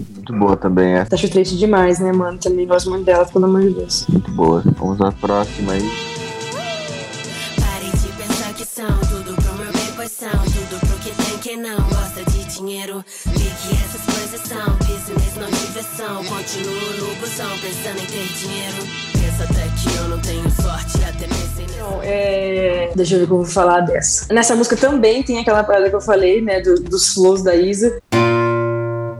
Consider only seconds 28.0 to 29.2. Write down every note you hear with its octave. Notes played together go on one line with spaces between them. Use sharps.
A#2 F4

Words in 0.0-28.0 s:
Muito boa também, é. Acho triste demais, né, mano? Também gosto muito dela, pelo amor de Deus. Muito boa. Vamos à próxima aí. Parem de pensar que são tudo pro meu bem, pois são tudo pro que tem quem não gosta de dinheiro. Ligue essas coisas são business, não diversão. Continuo no busão pensando em ter dinheiro. Até que eu não tenho sorte, até é... Deixa eu ver como eu vou falar dessa. Nessa música também tem aquela parada que eu falei, né, do, dos flows da Isa.